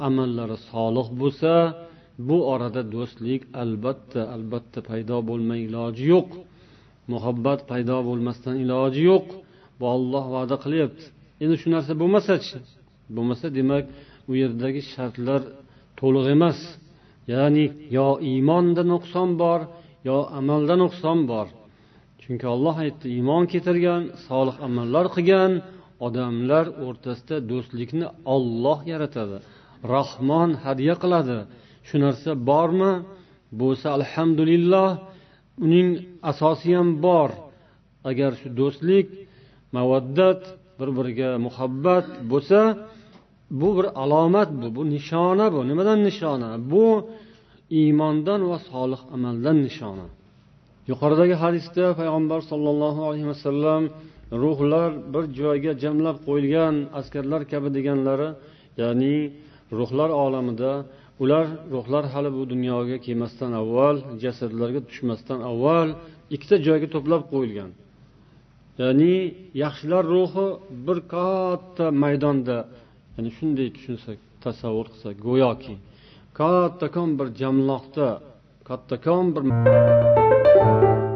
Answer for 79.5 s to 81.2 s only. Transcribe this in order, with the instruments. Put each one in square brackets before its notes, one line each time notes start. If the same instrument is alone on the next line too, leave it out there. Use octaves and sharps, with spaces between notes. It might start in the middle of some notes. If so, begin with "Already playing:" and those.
Already playing: [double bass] A#2
[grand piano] C5
D5
D5
D5
A4
C5
D5
G4
[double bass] A2 [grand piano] A4
[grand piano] G4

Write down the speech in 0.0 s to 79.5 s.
amallari solih bo'lsa bu orada do'stlik albatta albatta paydo bo'lmay iloji yo'q. Muhabbat paydo bo'lmasdan iloji yo'q. Bu olloh va'da qilyapti. Endi shu narsa bo'lmasachi bo'lmasa demak u yerdagi shartlar to'liq emas. Ya'ni yo iymonda nuqson bor yo amalda nuqson bor. Chunki olloh aytdi iymon keltirgan solih amallar qilgan odamlar o'rtasida do'stlikni olloh yaratadi rahmon hadya qiladi. Shu narsa bormi? Bo'lsa alhamdulillah uning asosi ham bor. Agar shu do'stlik mavaddat bir biriga muhabbat bo'lsa bu bir alomat bu bu nishona bu. Nimadan nishona? Bu iymondan va solih amaldan nishona. Yuqoridagi hadisda payg'ambar sollallohu alayhi vasallam ruhlar bir joyga jamlab qo'yilgan askarlar kabi deganlari ya'ni ruhlar olamida ular ruhlar hali bu dunyoga kelmasdan avval jasadlarga tushmasdan avval ikkita joyga to'plab qo'yilgan. Ya'ni yaxshilar ruhi bir katta maydonda ya'ni shunday tushunsak tasavvur qilsak go'yoki kattakon bir jamloqda kattakon bir